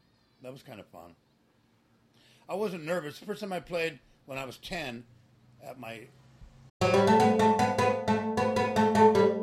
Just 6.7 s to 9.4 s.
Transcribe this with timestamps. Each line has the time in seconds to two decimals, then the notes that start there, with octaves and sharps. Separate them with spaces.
6.81 F#3
6.94 G3
7.07 A3
7.20 B3
7.39 A3
7.59 B3
7.79 B3
8.08 A3
8.37 B3
8.56 B3
8.76 A3
8.95 A3
9.15 G3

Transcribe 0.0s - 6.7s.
That was kind of fun. I wasn't nervous. The first time I played when I was 10 at my